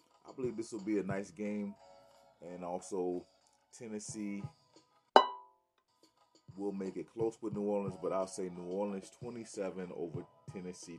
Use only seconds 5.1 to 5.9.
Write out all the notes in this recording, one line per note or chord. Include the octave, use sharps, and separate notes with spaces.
B5